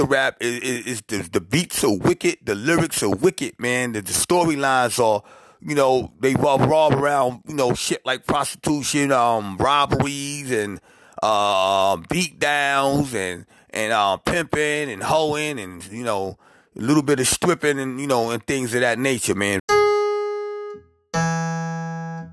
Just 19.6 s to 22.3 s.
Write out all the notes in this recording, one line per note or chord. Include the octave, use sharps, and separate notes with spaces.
G#4
E3